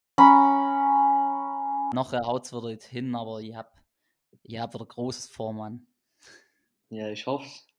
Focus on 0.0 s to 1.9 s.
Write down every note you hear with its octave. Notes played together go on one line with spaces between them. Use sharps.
C#4 A#5 B5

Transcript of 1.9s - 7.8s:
nachher haut es wieder hin, aber ich habe ich hab wieder großes vor, Mann. Ja, ich hoffe